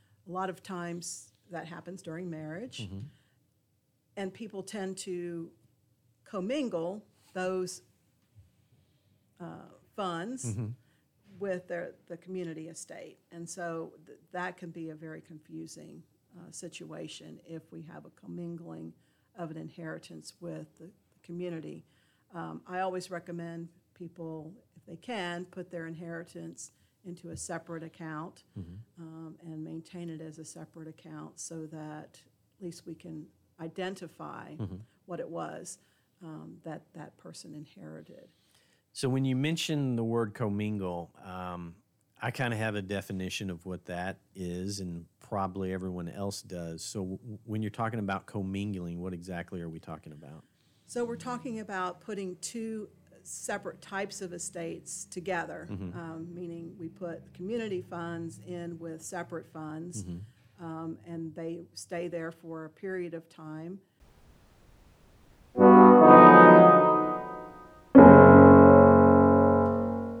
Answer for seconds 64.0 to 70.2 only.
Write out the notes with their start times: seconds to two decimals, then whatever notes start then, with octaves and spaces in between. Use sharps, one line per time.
65.57 G2 B3 F#4
66.00 D3 F3 F#3 G#3 B3 D#4
67.95 F#1 C#4